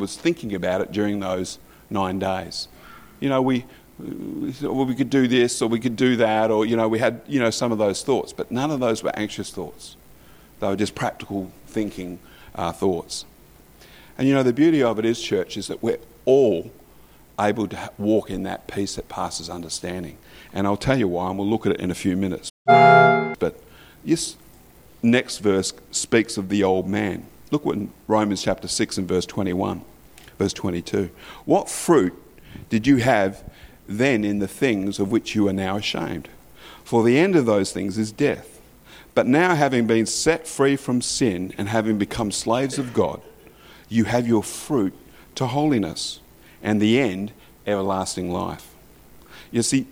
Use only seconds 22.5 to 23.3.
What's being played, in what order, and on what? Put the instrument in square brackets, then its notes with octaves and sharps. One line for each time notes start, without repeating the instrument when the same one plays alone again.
[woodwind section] C3 E3 A#3 G#4 F5